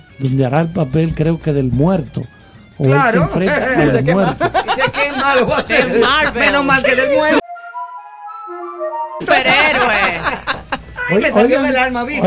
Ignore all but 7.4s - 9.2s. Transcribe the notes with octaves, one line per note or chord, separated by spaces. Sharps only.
F5
F6
B5
G#5
E6
F4
D6
D#5
A#5
C6